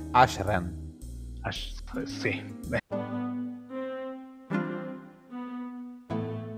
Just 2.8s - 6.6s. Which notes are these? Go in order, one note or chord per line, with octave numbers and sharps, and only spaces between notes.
A2 G3 B3 D4
C4
E3 G3 C4 D4 F4
B3
A2 E3 A3 B3 E4